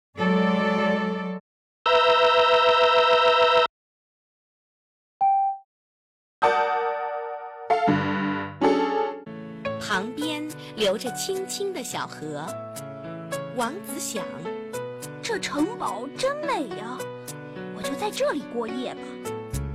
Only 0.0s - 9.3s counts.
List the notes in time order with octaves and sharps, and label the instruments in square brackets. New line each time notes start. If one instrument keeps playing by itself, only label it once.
[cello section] F#3 G#3 A4 D5
[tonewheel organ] B4 E5 A#5 E6 G6
[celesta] G5
[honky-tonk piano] A#4 D5 F#5 A5 D#6 G6
A4 F5
G2 D3
F#3 C#4 D4 G#4 A4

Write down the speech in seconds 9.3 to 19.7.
旁边流着清清的小河。王子想，这城堡真美呀，我就在这里过夜吧。